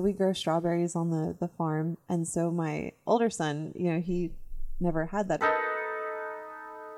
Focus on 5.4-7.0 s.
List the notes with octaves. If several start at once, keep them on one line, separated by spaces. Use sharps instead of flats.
D#4 A4 B4